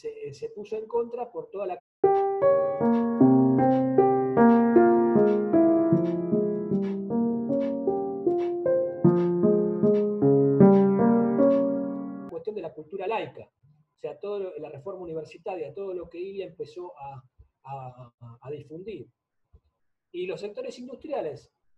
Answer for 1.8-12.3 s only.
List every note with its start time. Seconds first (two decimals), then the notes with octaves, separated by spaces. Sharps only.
2.04 G4
2.42 C#5
2.81 A#3
3.20 C3
3.58 C4
3.98 G4
4.37 A#3
4.76 F4
5.15 G#3
5.53 E4
5.92 F3
6.32 G#3
6.71 G3
7.10 A#3
7.49 C#4
7.87 G4
8.26 F4
8.66 C5
9.04 F3
9.43 G#3
9.83 G#3
10.22 C#3
10.60 G3
10.99 A#3
11.38 C#4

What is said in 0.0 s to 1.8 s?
se, puso en contra por toda la